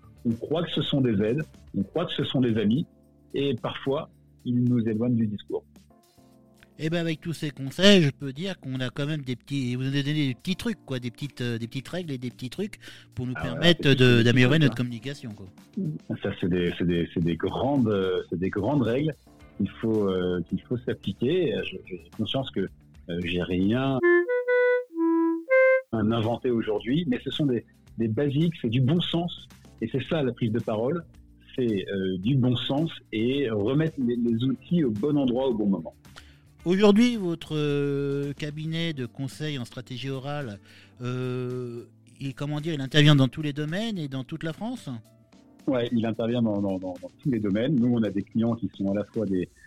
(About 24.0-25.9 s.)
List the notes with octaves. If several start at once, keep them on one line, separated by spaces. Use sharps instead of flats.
F4
B4
B4
E4
C5